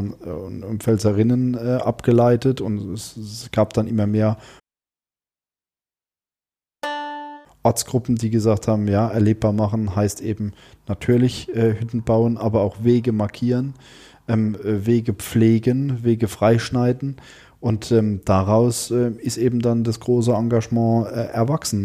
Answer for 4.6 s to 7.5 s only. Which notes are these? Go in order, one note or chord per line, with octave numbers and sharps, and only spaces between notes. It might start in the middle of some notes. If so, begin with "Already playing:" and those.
D4